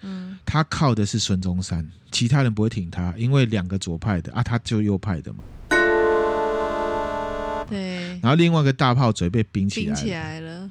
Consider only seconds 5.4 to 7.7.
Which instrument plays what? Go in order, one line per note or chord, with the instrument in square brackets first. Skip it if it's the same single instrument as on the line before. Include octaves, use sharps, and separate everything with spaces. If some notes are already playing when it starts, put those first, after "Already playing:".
[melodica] G#3 A3 D4 [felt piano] F4 [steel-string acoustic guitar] A4 [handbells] F#6 A#6 C#7